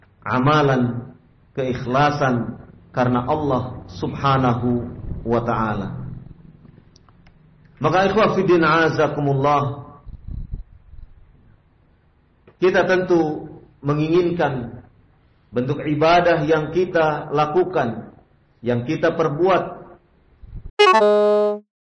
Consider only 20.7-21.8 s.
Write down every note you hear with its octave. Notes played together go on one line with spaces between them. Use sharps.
G#4
F#4
A3
G#3